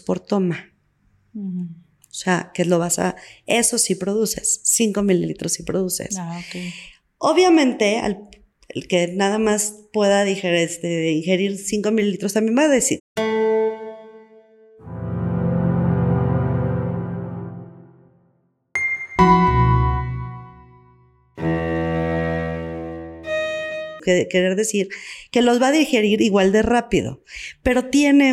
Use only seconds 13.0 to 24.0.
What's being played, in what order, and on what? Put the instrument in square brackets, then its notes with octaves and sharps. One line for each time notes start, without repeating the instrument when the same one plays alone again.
[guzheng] A3
[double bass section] E2 A2 C3 E3 F3
[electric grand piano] C7
[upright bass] F3 E4 [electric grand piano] F#4 B5
[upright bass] C#2 B2
[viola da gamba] E2
D#5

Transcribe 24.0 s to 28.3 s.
que- querer decir que los va a digerir igual de rápido, pero tiene